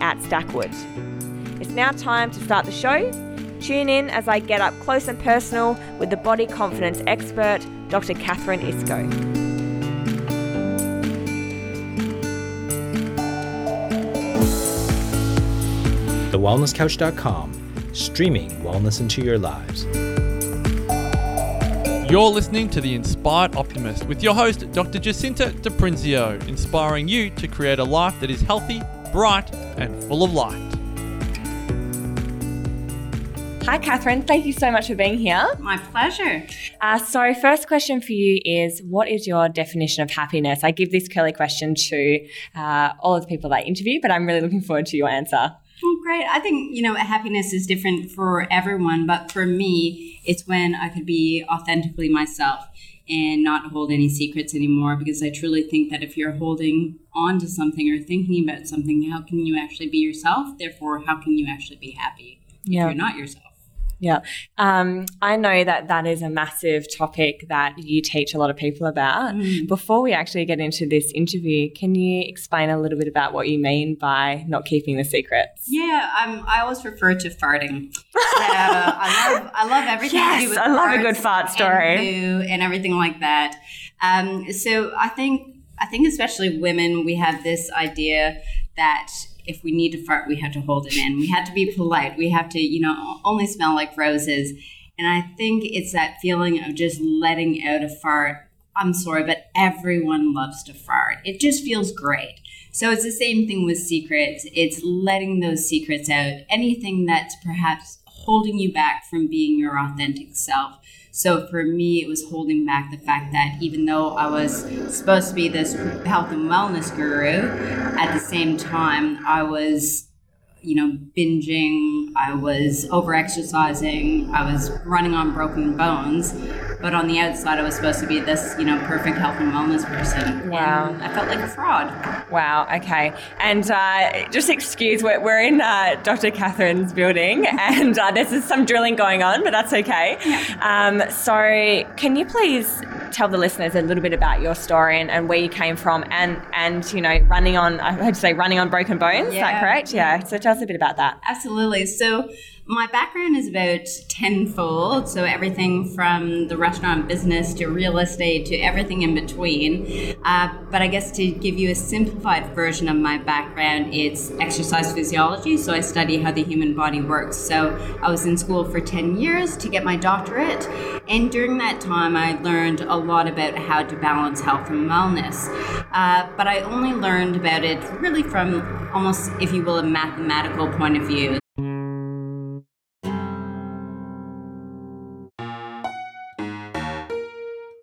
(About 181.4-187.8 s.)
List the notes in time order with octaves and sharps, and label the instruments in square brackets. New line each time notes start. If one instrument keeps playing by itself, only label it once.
[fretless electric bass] C#3
[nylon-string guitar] F#2 C3 G3 A3
[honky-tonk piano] A#2
F#5
G#2
D#2
A#4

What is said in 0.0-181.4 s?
at Stackwood. It's now time to start the show. Tune in as I get up close and personal with the body confidence expert, Dr. Katherine Iscoe. TheWellnessCouch.com, streaming wellness into your lives. You're listening to The Inspired Optimist with your host, Dr. Jacinta DePrinzio, inspiring you to create a life that is healthy, bright, and full of light. Hi, Katherine. Thank you so much for being here. My pleasure. Uh, so, first question for you is What is your definition of happiness? I give this curly question to uh, all of the people that I interview, but I'm really looking forward to your answer. Oh, great. I think, you know, happiness is different for everyone, but for me, it's when I could be authentically myself and not hold any secrets anymore because I truly think that if you're holding on to something or thinking about something, how can you actually be yourself? Therefore, how can you actually be happy Yeah. if you're not yourself? Yeah. Um, I know that that is a massive topic that you teach a lot of people about. Before we actually get into this interview, can you explain a little bit about what you mean by not keeping the secrets? Yeah, I'm, I always refer to farting. So I love I love everything to Yes, do with I love a good fart and story. poo and everything like that. Um, so I think I think especially women, we have this idea that if we need to fart, we have to hold it in. We have to be polite. We have to, you know, only smell like roses. And I think it's that feeling of just letting out a fart. I'm sorry, but everyone loves to fart. It just feels great. So it's the same thing with secrets. It's letting those secrets out. Anything that's perhaps holding you back from being your authentic self. So for me, it was holding back the fact that even though I was supposed to be this health and wellness guru, at the same time, I was you know, binging, I was over exercising, I was running on broken bones. But on the outside, I was supposed to be this, you know, perfect health and wellness person. Wow. And I felt like a fraud. Wow. Okay. And uh, just excuse, we're, we're in uh, Dr. Katherine's building and uh, there's some drilling going on, but that's okay. Um, so, can you please tell the listeners a little bit about your story and, and where you came from and, and, you know, running on, I heard you say running on broken bones? Is that Yeah. correct? Yeah. So, tell us a bit about that. Absolutely. So, my background is about tenfold. So, everything from the restaurant business to real estate to everything in between. Uh, but I guess to give you a simplified version of my background, it's exercise physiology. So, I study how the human body works. So, I was in school for 10 years to get my doctorate. And during that time, I learned a lot about how to balance health and wellness. Uh, but I only learned about it really from almost, if you will, a mathematical point of view.